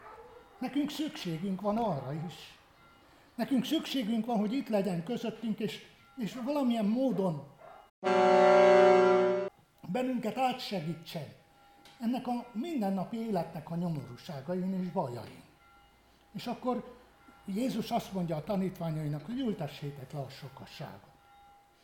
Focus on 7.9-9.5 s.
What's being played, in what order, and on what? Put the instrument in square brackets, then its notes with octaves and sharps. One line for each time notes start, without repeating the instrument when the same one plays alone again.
[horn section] B2 F#3 G3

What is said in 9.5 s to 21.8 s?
bennünket átsegítsen ennek a mindennapi életnek a nyomorúságain és bajain. És akkor Jézus azt mondja a tanítványainak, hogy ültessétek le a sokasságot